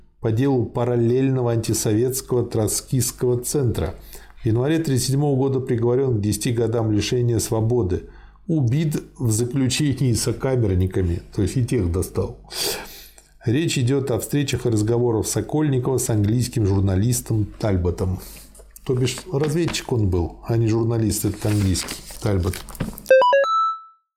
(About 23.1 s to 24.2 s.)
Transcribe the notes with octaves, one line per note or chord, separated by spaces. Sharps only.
C5
B5
C#5
E6